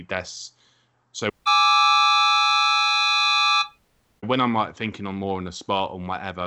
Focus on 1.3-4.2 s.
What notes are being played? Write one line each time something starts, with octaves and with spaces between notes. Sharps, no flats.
G#5 D6 E6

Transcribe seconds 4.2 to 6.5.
when I'm like thinking on more on the spot or whatever,